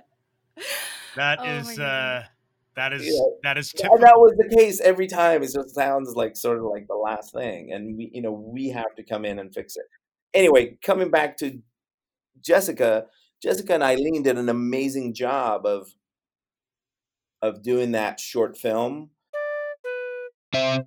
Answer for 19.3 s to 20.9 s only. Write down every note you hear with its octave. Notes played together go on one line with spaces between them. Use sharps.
D5
B4
C3 C5 E5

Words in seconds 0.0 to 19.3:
That Oh is uh that is Yeah. that is and that was the case every time. It just sounds like sort of like the last thing, and we, you know, we have to come in and fix it. Anyway, coming back to Jessica, Jessica and Eileen did an amazing job of of doing that short film,